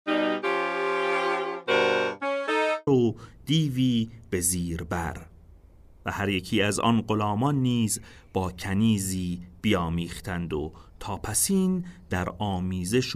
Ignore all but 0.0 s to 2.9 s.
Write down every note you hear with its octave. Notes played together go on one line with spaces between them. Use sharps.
B2 G3 D#4
F3 C#4 F4 G4
G2 B2 G3 F#4 A#4 C5
C#4
D#4 A4